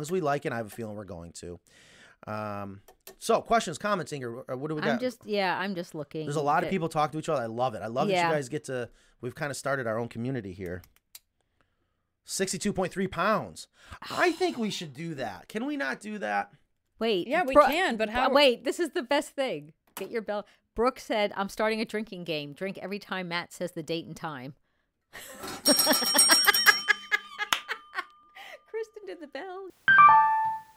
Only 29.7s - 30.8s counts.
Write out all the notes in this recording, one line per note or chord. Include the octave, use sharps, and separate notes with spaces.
G6
D6
A5